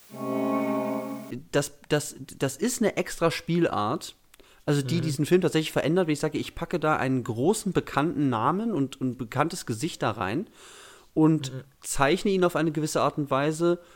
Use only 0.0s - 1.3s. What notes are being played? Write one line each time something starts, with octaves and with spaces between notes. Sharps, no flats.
C3 G#3 A3 C#4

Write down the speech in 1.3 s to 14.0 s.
das, das, das ist eine extra Spielart, also die mhm. diesen Film tatsächlich verändert, wenn ich sage, ich packe da einen großen bekannten Namen und ein bekanntes Gesicht da rein und mhm. zeichne ihn auf eine gewisse Art und Weise